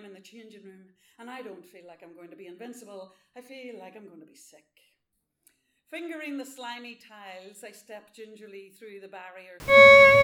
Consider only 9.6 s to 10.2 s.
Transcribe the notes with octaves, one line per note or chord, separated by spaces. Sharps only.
C#5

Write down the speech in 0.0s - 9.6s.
in the changing room and I don't feel like I'm going to be invincible. I feel like I'm going to be sick. Fingering the slimy tiles, I step gingerly through the barrier